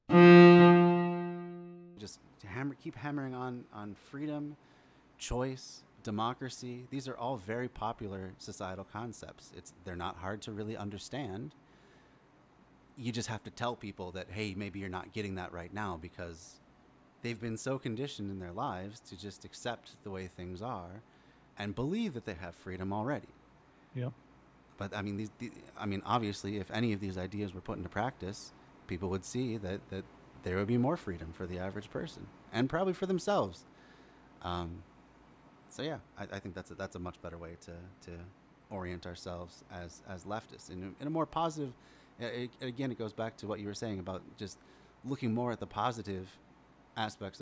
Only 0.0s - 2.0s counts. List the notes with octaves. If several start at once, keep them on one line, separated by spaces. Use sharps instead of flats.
F3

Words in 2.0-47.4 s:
just hammer, keep hammering on on freedom, choice, democracy, these are all very popular societal concepts. It's they're not hard to really understand. You just have to tell people that hey, maybe you're not getting that right now because they've been so conditioned in their lives to just accept the way things are and believe that they have freedom already. Yep. But I mean, these, the I mean, obviously, if any of these ideas were put into practice, people would see that that there would be more freedom for the average person and probably for themselves. Um, so yeah, I, I think that's a, that's a much better way to to orient ourselves as as leftists in a, in a more positive. It, again, it goes back to what you were saying about just looking more at the positive aspects